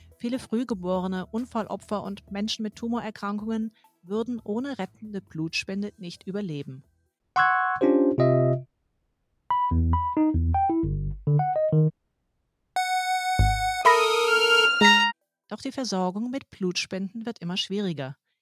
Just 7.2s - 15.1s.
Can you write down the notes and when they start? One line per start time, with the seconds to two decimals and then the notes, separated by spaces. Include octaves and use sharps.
7.36 F#5 C6 C#6 E6 F#6 G#6
7.81 C#4 D4 F4 G4 C5
8.18 C3 F4 D#5 E5
9.50 B5
9.71 E2
9.93 B5
10.17 D#4
10.34 E2
10.54 G5
10.70 E4
10.83 G1
11.27 D3
11.39 F#5
11.56 D#5
11.73 D#3
12.76 F#5
13.39 G#1
13.85 A4 A#4 E5 B5 D#6 A#6
14.30 F6
14.81 G#3 A#5 B6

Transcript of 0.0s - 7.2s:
Viele Frühgeborene, Unfallopfer und Menschen mit Tumorerkrankungen würden ohne rettende Blutspende nicht überleben.